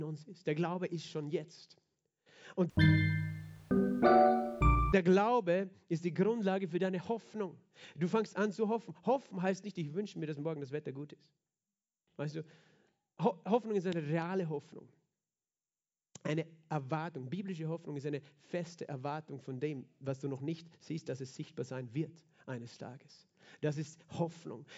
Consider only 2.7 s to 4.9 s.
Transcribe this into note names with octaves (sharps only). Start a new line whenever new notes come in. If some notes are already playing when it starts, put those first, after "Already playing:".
G2 D#3 G6 A6 C7
G3 B3
A#3 F4 F#4 D5 E5 F#5
A#1 D3 D6